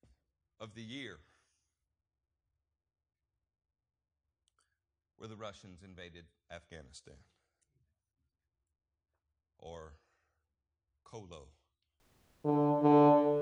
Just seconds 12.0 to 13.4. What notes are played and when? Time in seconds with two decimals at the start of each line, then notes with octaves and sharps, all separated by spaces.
12.45 D3
12.83 D3